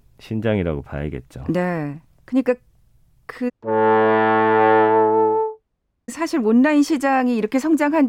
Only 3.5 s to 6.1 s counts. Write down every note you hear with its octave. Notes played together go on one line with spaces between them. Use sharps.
A2 A4